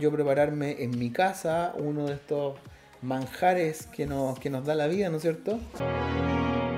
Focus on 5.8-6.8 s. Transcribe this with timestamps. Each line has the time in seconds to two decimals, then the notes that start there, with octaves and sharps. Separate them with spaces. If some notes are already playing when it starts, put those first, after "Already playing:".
Already playing: E2 B2 A#3 C#4
5.95 B4
6.26 A#4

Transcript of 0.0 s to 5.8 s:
yo prepararme en mi casa uno de estos manjares que nos, que nos da la vida, ¿no es cierto?